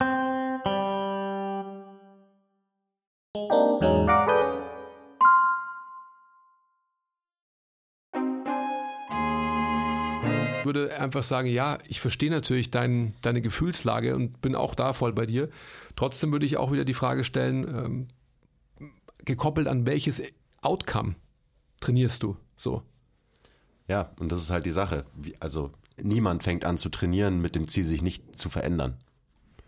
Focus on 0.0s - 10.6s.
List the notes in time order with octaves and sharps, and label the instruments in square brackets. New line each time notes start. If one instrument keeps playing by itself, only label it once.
[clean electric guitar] C4
G3
[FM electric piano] G#3
A#3 C4 D4 D#4 G4
E2 G#2 F#3 G#3 C#4 D#4
D5 F5 F#5 A#5 D6
G#4 A4 B4 D5 D#6 G6
C#4
[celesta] C6 F6
[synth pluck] C4 D#4 F#4
[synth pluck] C4 D4 C5 [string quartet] G#5
[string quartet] D#2 G#4 C6
[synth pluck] A#2 D3 B3 [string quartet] C5 D#5 F5